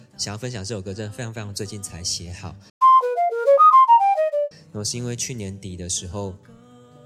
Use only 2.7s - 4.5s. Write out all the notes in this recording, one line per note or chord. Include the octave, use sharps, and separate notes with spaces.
C6
B4
F5
A#4
C#5
D#6
C6
A#5
G5
D#5
D5